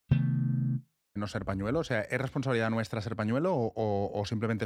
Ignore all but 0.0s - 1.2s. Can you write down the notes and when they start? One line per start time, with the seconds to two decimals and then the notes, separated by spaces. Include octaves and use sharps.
0.11 C3 D#3 A3 B3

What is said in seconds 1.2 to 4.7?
no ser pañuelo? O sea, ¿es responsabilidad nuestra ser pañuelo o, o- o simplemente